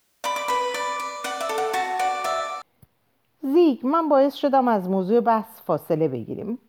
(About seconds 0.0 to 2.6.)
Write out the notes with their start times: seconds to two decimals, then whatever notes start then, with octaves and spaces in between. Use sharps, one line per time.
0.24 D5 B5
0.36 D6
0.48 B4 B5
0.74 D5
1.00 D5
1.24 D5 F#5
1.40 E5
1.49 A4
1.58 F#5
1.73 F#4 A5
1.99 D5 F#5
2.24 D5 E5